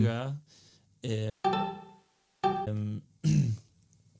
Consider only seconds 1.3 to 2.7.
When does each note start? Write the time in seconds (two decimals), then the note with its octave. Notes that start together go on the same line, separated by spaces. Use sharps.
1.45 G4
1.53 A4
2.44 G4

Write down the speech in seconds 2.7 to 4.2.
Øhm,